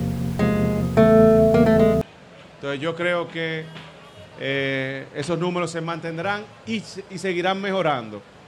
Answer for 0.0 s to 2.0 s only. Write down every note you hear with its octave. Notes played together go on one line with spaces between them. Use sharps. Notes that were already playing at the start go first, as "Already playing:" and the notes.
Already playing: E2 C3 F3 A#3
E2 C3 F3 G#3 A#3
E2 C#3 E3 G3 A3 B3
E2 C#3 E3 G3 A#3 B3
A3
G#3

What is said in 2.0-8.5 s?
Entonces yo creo que eh, esos números se mantendrán y, se- y seguirán mejorando.